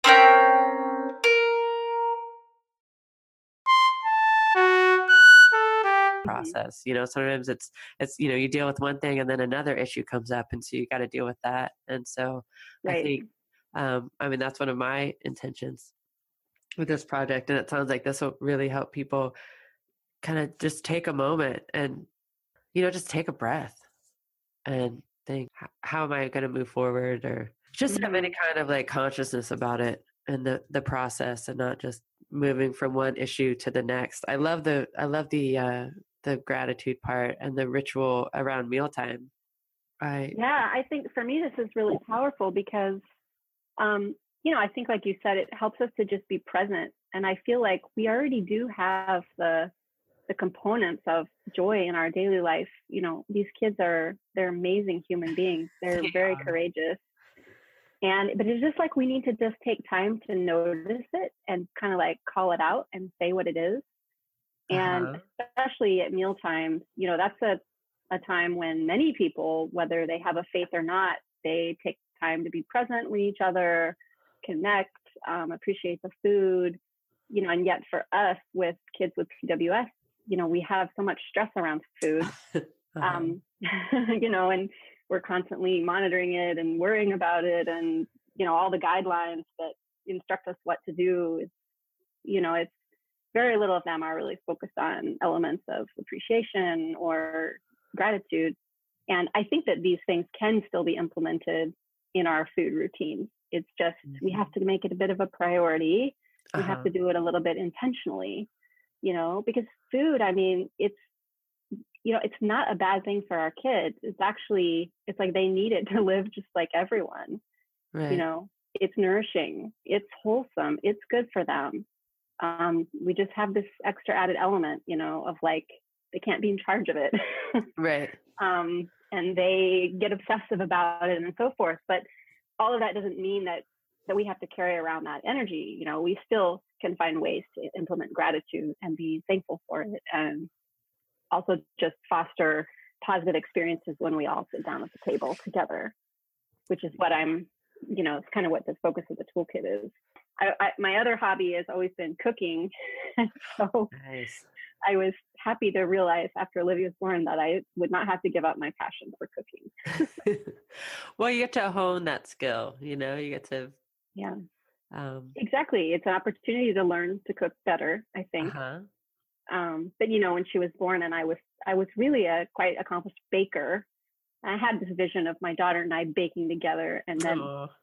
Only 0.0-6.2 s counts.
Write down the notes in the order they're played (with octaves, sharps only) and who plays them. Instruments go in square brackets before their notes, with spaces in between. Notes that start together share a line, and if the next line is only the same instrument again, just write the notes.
[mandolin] C4 C#4 A#4 G5
A#4
[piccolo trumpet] C6
A5
F#4
F#6
A4
G4